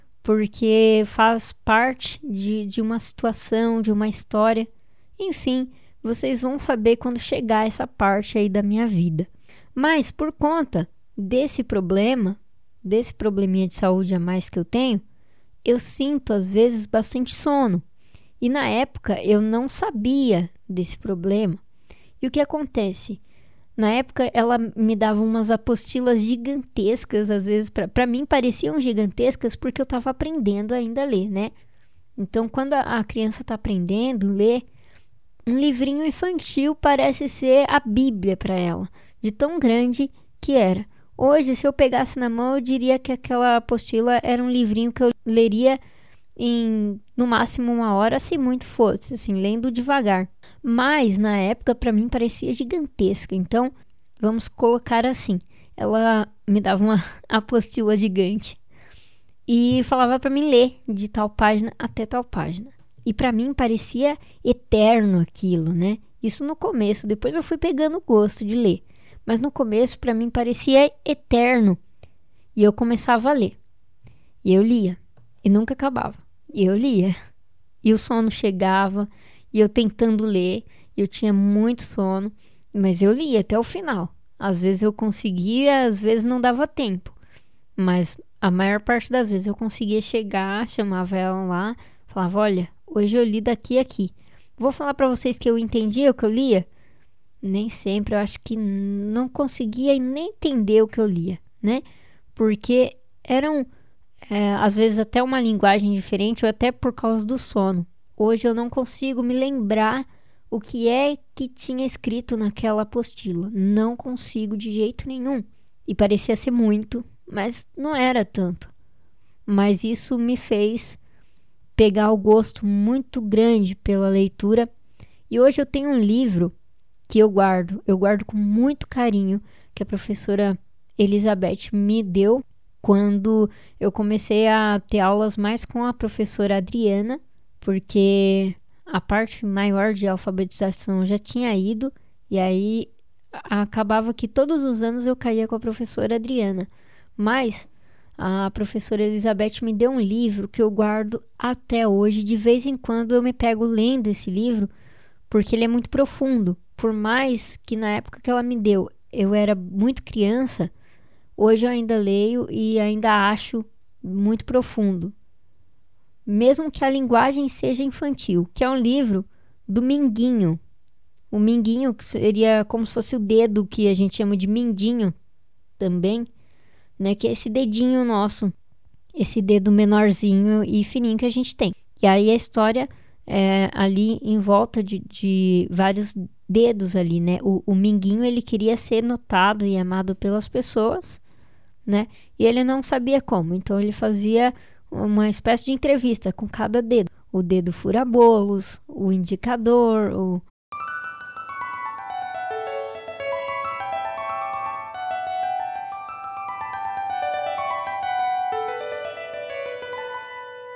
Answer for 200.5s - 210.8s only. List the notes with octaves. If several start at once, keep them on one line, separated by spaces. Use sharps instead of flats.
D6
E6
F#6
E6
F#6
E6
C#6
B5
C#6
A5
G5
F#5
F#5
E5
A4
C#5
E5
E5
C#5
B5
C#6
E6
G5
E5
A5
C#6
E6
D6
C#6
A5
F#5
E5
F#5
G5
A5
G5
D6
E6
E6
D6
B5
A5
G5
A5
G5
F#5
D5
D5
E5
C#6
B5
G5
F#5
F#5
A4
B4
D5
D5
E5
E5
D5
C#5
B4
B4
B5
A5
B5